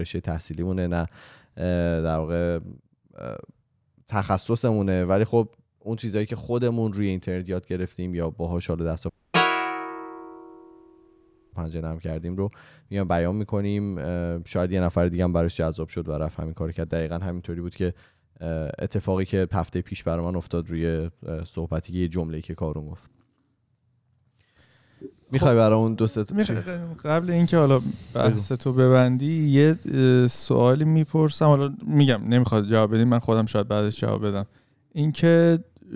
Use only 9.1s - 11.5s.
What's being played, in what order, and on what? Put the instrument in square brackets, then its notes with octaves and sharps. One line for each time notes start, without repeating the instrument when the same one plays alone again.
[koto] E4 F#4 A#4 C#5 D#5